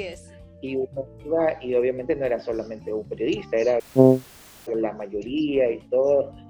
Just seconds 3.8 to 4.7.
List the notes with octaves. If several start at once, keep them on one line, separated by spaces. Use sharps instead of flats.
C3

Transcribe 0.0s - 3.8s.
es. Y uno iba, y obviamente no era solamente un periodista, era